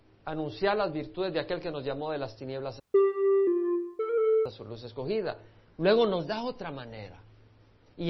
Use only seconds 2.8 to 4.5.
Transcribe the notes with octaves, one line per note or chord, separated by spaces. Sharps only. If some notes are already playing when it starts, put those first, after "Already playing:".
G4
F4
A4
A#4
A4